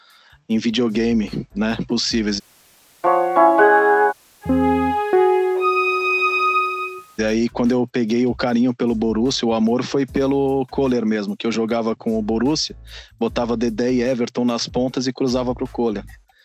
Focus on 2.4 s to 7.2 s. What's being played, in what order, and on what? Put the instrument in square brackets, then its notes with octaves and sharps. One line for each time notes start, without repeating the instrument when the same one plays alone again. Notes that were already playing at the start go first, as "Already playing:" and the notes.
[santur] F3 C#5 [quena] F#5
[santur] C#4 E4
[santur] G#3 F#5 [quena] G#4
[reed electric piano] E2 C4 [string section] G#4
[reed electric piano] F#4
[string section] D#6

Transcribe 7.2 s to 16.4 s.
E aí, quando eu peguei o carinho pelo Borussia, o amor foi pelo Kohler mesmo, que eu jogava com o Borussia, botava Dedé e Everton nas pontas e cruzava pro Kohler.